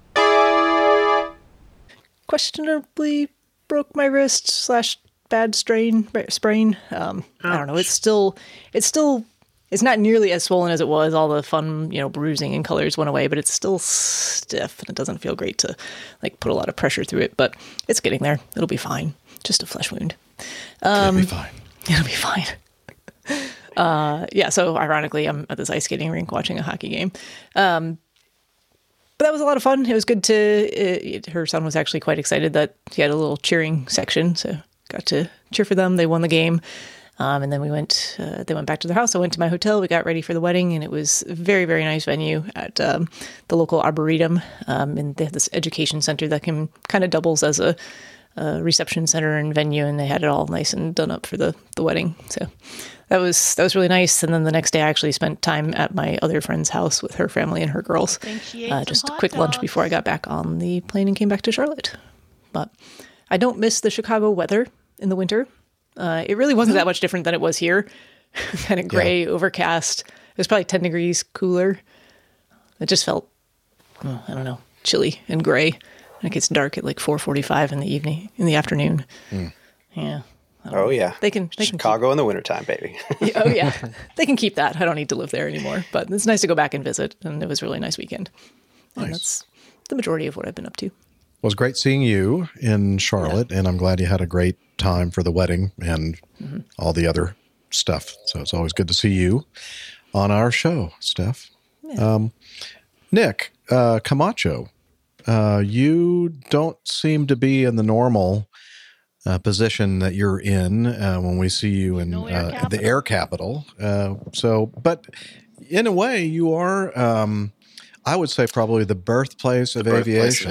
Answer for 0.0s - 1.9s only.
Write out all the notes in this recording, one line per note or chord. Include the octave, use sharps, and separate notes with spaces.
E4 G#4 D5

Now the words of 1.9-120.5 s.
questionably broke my wrist slash bad strain sprain. Um, I don't know. It's still it's still it's not nearly as swollen as it was. All the fun, you know, bruising and colors went away, but it's still stiff and it doesn't feel great to like put a lot of pressure through it. But it's getting there. It'll be fine. Just a flesh wound. Um, It'll be fine. It'll be fine. Uh, yeah. So ironically, I'm at this ice skating rink watching a hockey game. Um, but that was a lot of fun. It was good to. Uh, her son was actually quite excited that he had a little cheering section, so got to cheer for them. They won the game, um, and then we went. Uh, they went back to their house. I went to my hotel. We got ready for the wedding, and it was a very very nice venue at um, the local arboretum. Um, and they have this education center that can kind of doubles as a, a reception center and venue, and they had it all nice and done up for the the wedding. So that was that was really nice. And then the next day, I actually spent time at my other friend's house with her family and her girls. she ate Uh, just a hot quick lunch before I got back on the plane and came back to Charlotte. But I don't miss the Chicago weather in the winter. Uh, it really wasn't that much different than it was here. kind of gray, overcast. It was probably ten degrees cooler. It just felt, oh, I don't know, chilly and gray. And it gets dark at like four forty-five in the evening, in the afternoon. Yeah. Oh yeah, They can. They can Chicago in the wintertime, baby. oh yeah, they can keep that. I don't need to live there anymore. But it's nice to go back and visit, and it was a really nice weekend. And that's the majority of what I've been up to. Well, it was great seeing you in Charlotte, and I'm glad you had a great time for the wedding and Mm-hmm. all the other stuff. So it's always good to see you on our show, Steph. Um, Nick uh, Camacho uh, you don't seem to be in the normal uh, position that you're in uh, when we see you in uh, the air capital. Uh, so, but in a way, you are. Um, I would say probably the birthplace of Birthplace aviation.